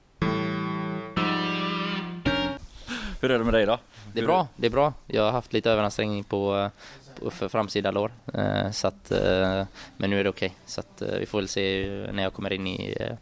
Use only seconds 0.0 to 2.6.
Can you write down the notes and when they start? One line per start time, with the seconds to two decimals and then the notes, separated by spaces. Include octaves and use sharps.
0.22 A2 E3 G3
1.17 G#2 F3 G3 E6
2.26 F1 C3 C#4 D4 A#4 G6